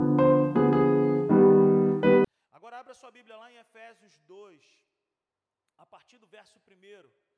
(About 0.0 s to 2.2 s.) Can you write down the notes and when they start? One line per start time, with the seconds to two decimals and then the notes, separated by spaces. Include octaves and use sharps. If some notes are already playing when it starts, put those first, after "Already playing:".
Already playing: D3 F3 B3
0.19 C5
0.55 D3 F3 B3 G#4
0.73 G#4
1.29 D#3 G3 B3
2.03 D#3 G3 B3 B4